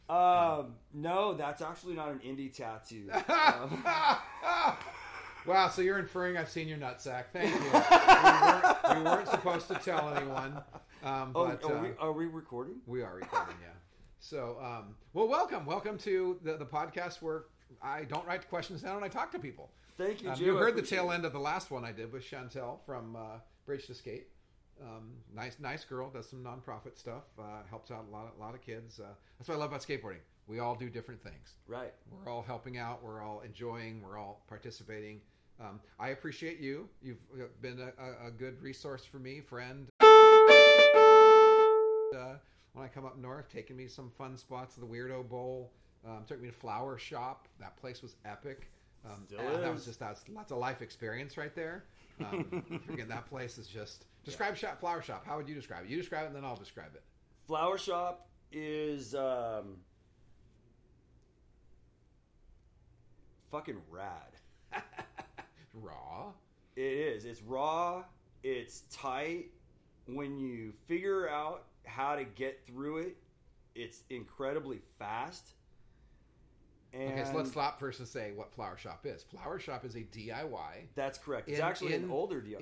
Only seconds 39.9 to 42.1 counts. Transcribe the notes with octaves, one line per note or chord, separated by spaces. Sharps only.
A4
D5
A4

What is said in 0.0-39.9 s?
Um, no, that's actually not an indie tattoo. Um, Wow, so you're inferring I've seen your nutsack. Thank you. we, weren't, we weren't supposed to tell anyone. Um, oh, are, uh, we, are we recording? We are recording, yeah. So, um, well, welcome, welcome to the, the podcast where I don't write questions down and I talk to people. Thank you, Um, Jim. you heard the tail end of the last one I did with Chantel from uh, Bridge to Skate. Um, nice, nice girl. Does some nonprofit stuff. Uh, helps out a lot, a lot of kids. Uh, that's what I love about skateboarding. We all do different things. Right. We're all helping out. We're all enjoying. We're all participating. Um, I appreciate you. You've uh, been a, a, good resource for me, friend.